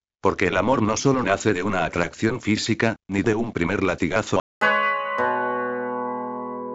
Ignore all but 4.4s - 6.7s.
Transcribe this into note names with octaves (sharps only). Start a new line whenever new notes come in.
G#3 B4 C#5
B2